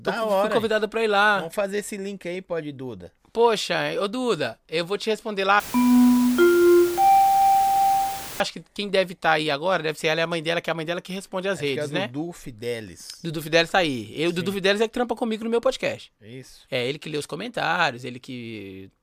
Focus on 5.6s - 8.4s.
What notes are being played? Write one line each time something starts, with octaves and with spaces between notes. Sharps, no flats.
B3
F4
G5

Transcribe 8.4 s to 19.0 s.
Acho que quem deve estar aí agora deve ser ela e a mãe dela, que é a mãe dela que responde as Acho que redes, é né? Dudu Fidelis. Dudu Fidelis tá aí. Eu, Dudu Fidelis é que trampa comigo no meu podcast. Isso. É ele que lê os comentários, ele que.